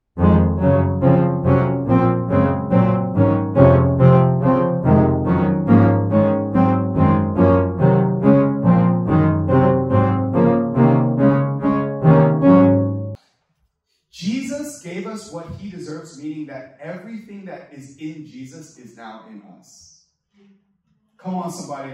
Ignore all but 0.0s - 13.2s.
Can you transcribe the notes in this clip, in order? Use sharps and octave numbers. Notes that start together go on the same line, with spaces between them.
F2 D#3 G#3
F#2 C#3 F#3
C#3 F3 C4
F2 C3 F#3 C#4
A#2 F3 C4
F#2 C#3 G#3 C4
A#2 F#3 C4
G#2 D#3 F#3 C#4
F2 C3 F3 G#3 C#4
C3 F3 C4
C#3 F3 C4
F2 C3 D#3 G#3
F2 D#3 F#3 C#4
G#2 F3 A#3 C#4
G#2 D#3 G#3 C#4
G#2 F#3 C4
F#2 D#3 G#3 C4
F#2 F3 A#3 C#4
C3 D#3 F#3
C#3 G#3 C#4
A#2 F3 C4
F#2 D#3 G#3
C3 F#3 C4
G#2 F#3 C4
C#3 F3 A#3
C3 D#3 A#3 C#4
C#3 G#3 C#4
C#3 G#3 C#4
C3 D#3 A#3 C#4
G#2 F#3 C#4